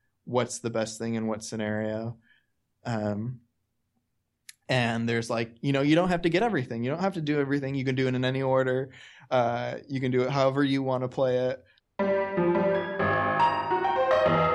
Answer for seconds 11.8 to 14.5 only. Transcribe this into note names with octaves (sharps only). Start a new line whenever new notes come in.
G3
F3
G3
G#6
G#1
A#5
F#4
G5
C5
D#5
E2